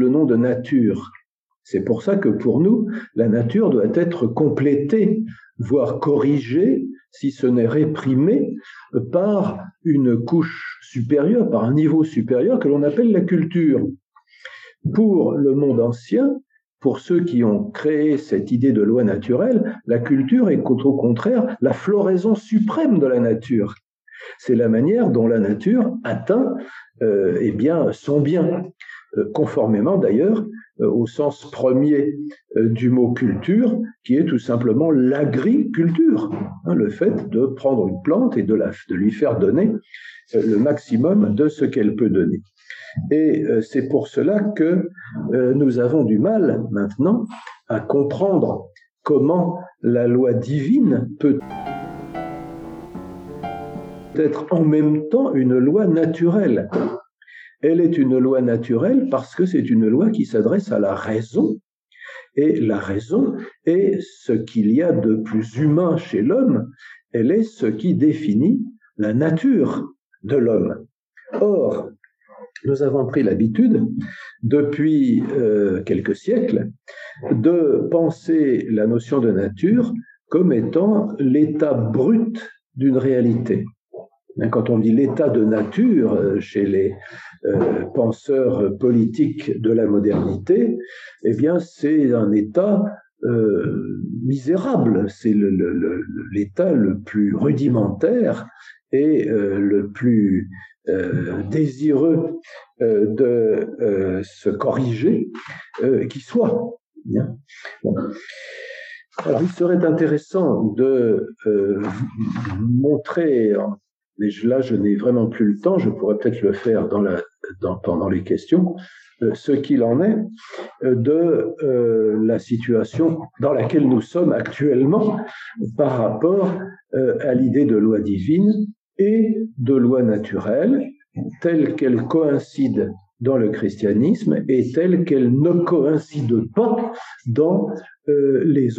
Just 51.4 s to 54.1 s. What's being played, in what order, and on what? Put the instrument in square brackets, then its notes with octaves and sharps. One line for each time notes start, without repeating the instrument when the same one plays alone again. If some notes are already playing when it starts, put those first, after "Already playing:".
Already playing: [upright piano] C2
D#2 G5
F#5
C#3 F5 G5
E3
C#3
E3 E5 F#5
C#3
E3
D#2
F3
F#2
F3
D3
F#2 F5 G5
D3
F#2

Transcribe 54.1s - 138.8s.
être en même temps une loi naturelle. Elle est une loi naturelle parce que c'est une loi qui s'adresse à la raison. Et la raison est ce qu'il y a de plus humain chez l'homme. Elle est ce qui définit la nature de l'homme. Or, nous avons pris l'habitude, depuis euh, quelques siècles, de penser la notion de nature comme étant l'état brut d'une réalité. Quand on dit l'état de nature euh, chez les euh, penseurs politiques de la modernité, eh bien, c'est un état euh, misérable. C'est l'état le, plus rudimentaire et le plus désireux de se corriger qui soit. Il serait intéressant de montrer mais là, je n'ai vraiment plus le temps. Je pourrais peut-être le faire pendant les questions. Euh, ce qu'il en est euh, de euh, la situation dans laquelle nous sommes actuellement par rapport à l'idée de loi divine et de loi naturelle, telle qu'elle coïncide dans le christianisme et telle qu'elle ne coïncide pas dans les